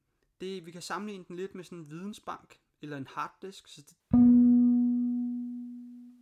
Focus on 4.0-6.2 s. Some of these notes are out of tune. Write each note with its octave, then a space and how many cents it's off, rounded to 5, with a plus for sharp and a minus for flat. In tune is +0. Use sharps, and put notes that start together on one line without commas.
B3 -25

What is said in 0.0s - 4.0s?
det, vi kan sammenligne den lidt med sådan en vidensbank eller en harddisk, så det,